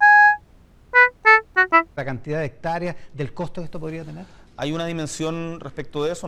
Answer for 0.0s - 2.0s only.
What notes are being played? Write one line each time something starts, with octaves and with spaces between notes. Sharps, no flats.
G#5
B4
A4
F#4
E4